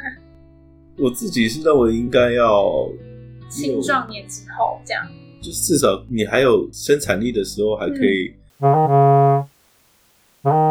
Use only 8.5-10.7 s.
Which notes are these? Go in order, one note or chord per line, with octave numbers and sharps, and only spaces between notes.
C#3
D#3
C#3
C#3
D#3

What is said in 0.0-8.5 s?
我自己是认为应该要青壮年之后这样，就至少你还有生产力的时候，还可以、